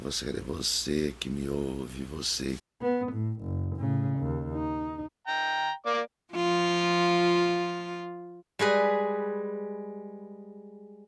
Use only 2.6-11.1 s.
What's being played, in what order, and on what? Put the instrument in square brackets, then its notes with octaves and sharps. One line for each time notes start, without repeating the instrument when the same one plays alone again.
[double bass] B3
A2
F#1
A2 C#3
D#2
D#4
[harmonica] G5 A#5
A#3 D5 D6
[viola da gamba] F3 F4
[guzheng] G3 G#3 G#4 B4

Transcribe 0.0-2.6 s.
você, você que me ouve, você